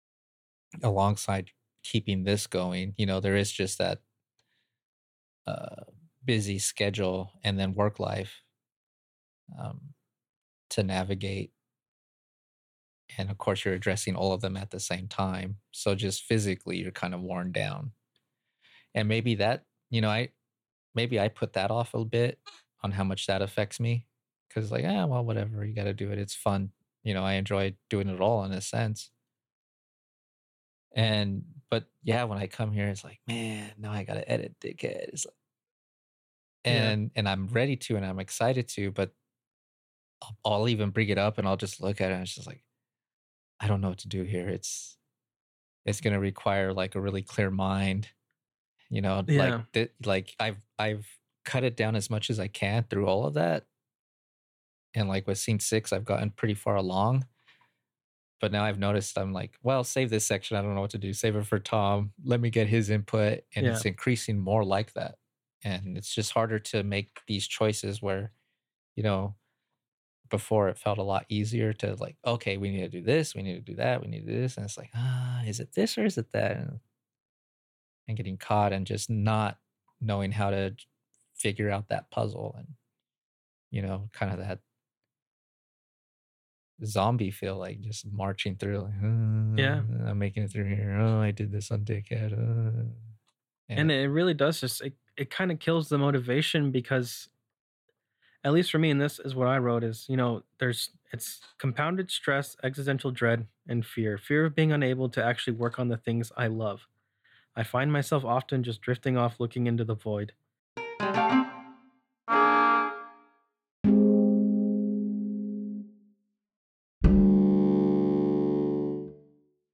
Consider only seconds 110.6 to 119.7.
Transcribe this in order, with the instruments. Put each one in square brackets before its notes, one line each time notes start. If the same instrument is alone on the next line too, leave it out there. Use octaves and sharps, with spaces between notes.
[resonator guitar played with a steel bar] A#4
G3 G#3
A3 G4 F5
A#3 C4
[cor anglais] A#3 [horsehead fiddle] D4 G#4
[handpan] G#3 C4 G4
[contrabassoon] D2 [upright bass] G3